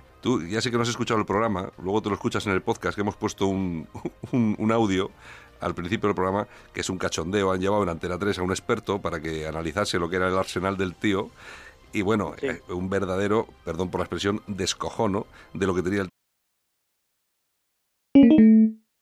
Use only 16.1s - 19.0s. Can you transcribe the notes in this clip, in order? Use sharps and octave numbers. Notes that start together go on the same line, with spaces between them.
C#4
A#3
D#4
A3